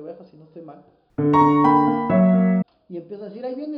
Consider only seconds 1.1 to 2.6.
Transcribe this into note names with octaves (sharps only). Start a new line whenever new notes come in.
D3
A#5 C#6
D3
A#3 G5 B5
A#3
F#3 C#5 E5
A#3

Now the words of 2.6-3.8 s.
y empieza a decir, ahí viene